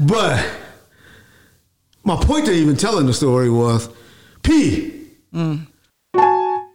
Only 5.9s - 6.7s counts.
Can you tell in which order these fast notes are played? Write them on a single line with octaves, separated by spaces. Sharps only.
F#4 A5 G#5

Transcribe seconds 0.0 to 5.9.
But my point to even telling the story was P. Mm.